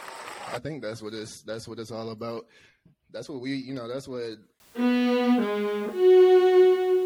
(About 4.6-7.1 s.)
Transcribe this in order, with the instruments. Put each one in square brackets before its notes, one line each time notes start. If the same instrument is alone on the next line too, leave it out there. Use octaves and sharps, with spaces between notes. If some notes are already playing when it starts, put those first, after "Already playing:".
[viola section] B3
G#3
F#4